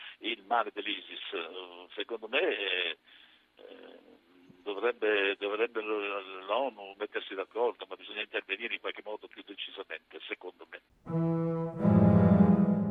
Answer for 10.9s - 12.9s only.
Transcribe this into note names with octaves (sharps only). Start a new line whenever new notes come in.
E3
F#2 A2 E3 F3 G3 G#3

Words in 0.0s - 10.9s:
il male dell'ISIS. Eh, secondo me eh, dovrebbe, dovrebbe, l'ONU mettersi d'accordo, ma bisogna intervenire in qualche modo più decisamente, secondo me.